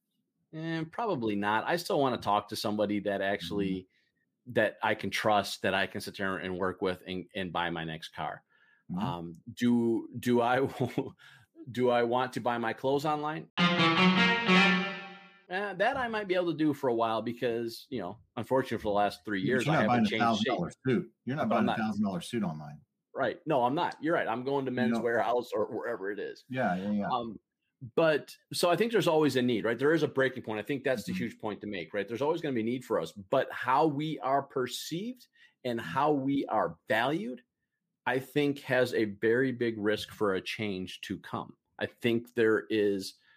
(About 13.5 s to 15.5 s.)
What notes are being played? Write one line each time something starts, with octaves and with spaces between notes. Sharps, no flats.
F3
E3
F#3
A#3
F#3
G3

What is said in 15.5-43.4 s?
Eh, that I might be able to do for a while because you know, unfortunately, for the last three years, I haven't changed shape. Suit. You're not buying a thousand dollar suit online, right? No, I'm not. You're right. I'm going to Men's you know, Wearhouse or wherever it is. Yeah, yeah, yeah. Um, but so I think there's always a need, right? There is a breaking point. I think that's the mm-hmm. huge point to make, right? There's always going to be a need for us, but how we are perceived and how we are valued, I think has a very big risk for a change to come. I think there is